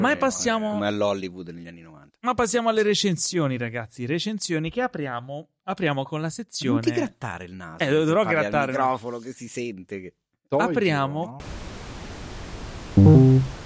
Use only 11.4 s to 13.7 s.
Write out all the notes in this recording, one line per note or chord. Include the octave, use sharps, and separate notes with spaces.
G2
D#3
C3